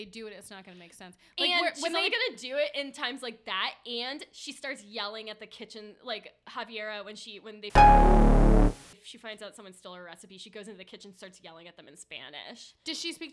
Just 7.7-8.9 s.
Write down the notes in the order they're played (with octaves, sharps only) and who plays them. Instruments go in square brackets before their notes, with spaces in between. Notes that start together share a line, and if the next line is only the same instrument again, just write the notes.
[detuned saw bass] D1 [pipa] C#3 G#5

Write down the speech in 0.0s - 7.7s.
do it, it's not going to make sense. Like and we're- she's when only they gonna do it in times like that, and she starts yelling at the kitchen, like Javiera when she when they